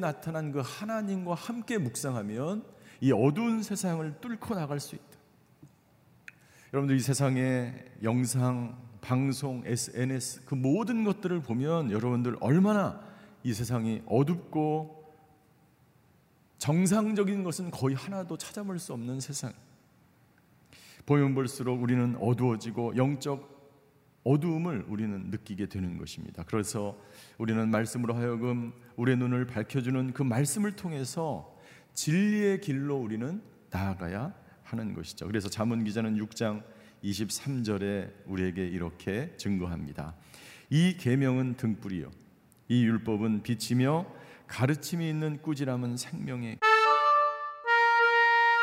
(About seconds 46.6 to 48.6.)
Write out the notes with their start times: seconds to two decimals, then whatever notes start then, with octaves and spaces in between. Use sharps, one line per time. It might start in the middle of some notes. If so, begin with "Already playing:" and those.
46.63 A4
46.86 D5
47.67 A#4
48.01 A#4